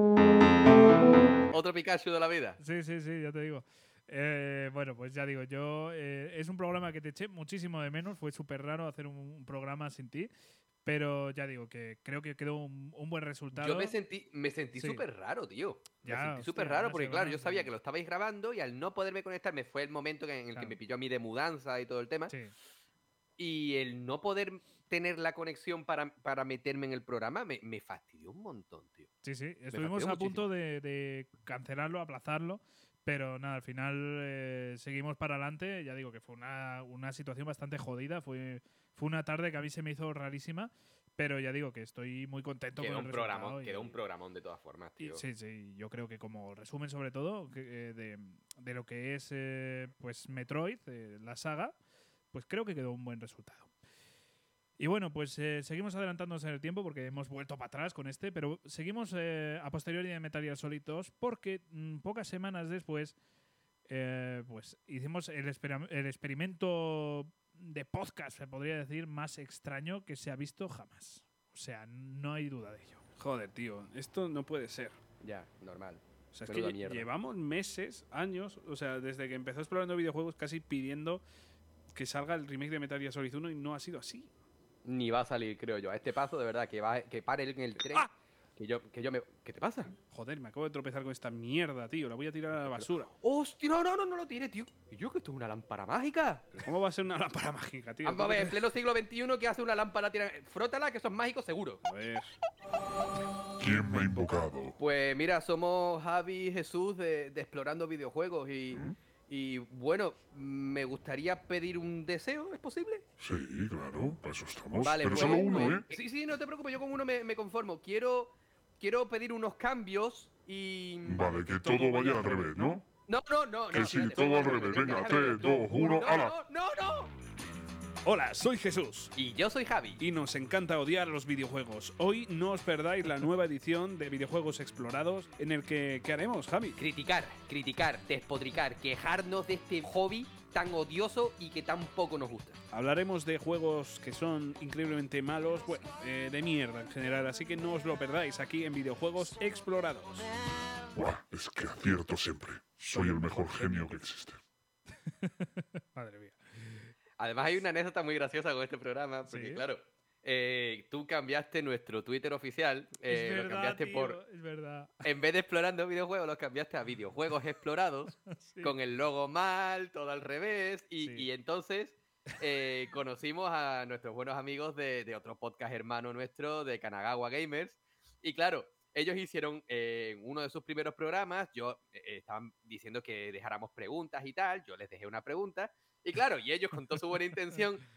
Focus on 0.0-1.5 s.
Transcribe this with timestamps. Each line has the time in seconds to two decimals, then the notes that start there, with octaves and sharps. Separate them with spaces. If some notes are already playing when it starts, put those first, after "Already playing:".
Already playing: G#3
0.17 F2
0.41 F2
0.66 C3 A3
0.89 E3
1.01 B3
1.13 F2